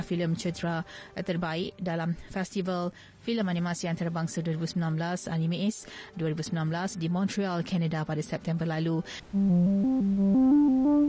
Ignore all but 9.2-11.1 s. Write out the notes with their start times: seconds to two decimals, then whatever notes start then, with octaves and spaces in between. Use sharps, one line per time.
9.33 G3
9.49 F3
9.66 G3
9.84 C4
10.00 G3
10.17 G3
10.34 C4
10.51 D4
10.68 C4
10.85 D4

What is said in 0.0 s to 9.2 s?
filem cetera terbaik dalam Festival filem animasi antarabangsa 2019 Anime Ace 2019 di Montreal, Canada pada September lalu.